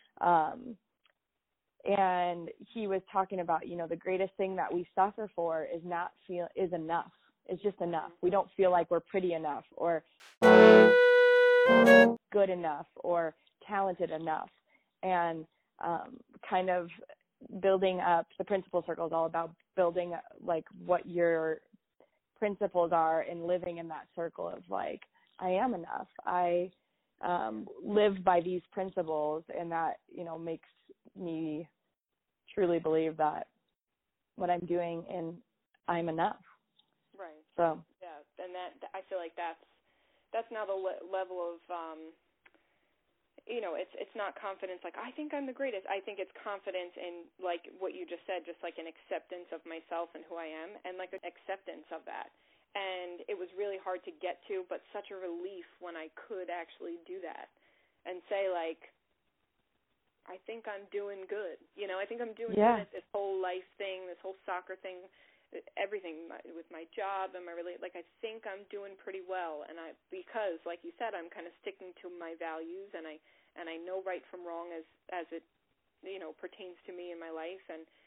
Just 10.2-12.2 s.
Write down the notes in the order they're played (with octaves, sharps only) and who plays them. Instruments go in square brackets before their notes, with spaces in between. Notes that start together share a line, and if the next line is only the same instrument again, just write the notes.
[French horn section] A2 F#3 A3 [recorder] B4
[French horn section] A2 E3 G3 A#3 [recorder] C5
[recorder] C#5